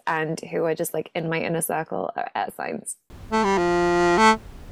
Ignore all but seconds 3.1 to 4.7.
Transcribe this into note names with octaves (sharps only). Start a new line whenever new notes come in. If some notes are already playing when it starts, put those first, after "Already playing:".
A3
G3
F3
A3